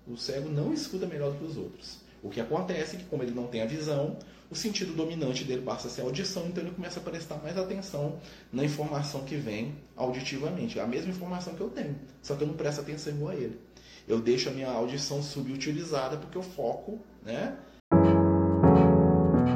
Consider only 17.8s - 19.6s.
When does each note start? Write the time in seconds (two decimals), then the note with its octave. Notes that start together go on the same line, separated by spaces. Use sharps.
17.91 F#2 E3 G#3 C#4 E4
18.63 E2 C#3 F#3 A3 C#4
19.34 B2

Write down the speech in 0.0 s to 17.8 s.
O cego não escuta melhor que os outros. O que acontece é que, como ele não tem a visão, o sentido dominante dele passa a ser a audição, então ele começa a prestar mais atenção na informação que vem auditivamente. A mesma informação que eu tenho, só que eu não presto atenção igual a ele eu deixo a minha audição subutilizada porque o foco né,